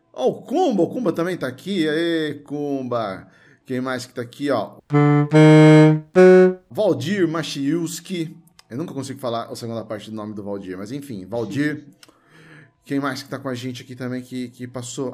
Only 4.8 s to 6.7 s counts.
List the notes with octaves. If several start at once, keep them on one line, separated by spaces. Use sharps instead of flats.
D3
D#3
F#3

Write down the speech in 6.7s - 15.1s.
Valdir Machiuski. Eu nunca consigo falar a segunda parte do nome do Valdir, mas enfim, Valdir. Quem mais que tá com a gente aqui também que, que passou?